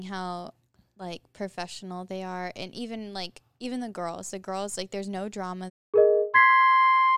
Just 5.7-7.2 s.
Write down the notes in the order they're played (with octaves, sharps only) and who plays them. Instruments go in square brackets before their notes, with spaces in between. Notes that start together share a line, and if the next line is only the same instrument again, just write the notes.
[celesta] G#4 A#4 D#5
[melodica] C6 [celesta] G#6 B6 C7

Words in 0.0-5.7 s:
how like professional they are and even like even the girls the girls like there's no drama